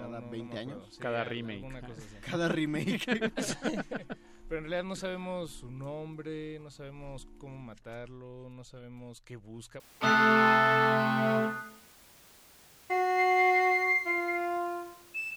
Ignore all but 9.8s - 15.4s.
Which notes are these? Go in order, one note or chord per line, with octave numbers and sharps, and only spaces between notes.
C3 A3 A4 D#6 F#6 C7
F#4 C7
F4
E7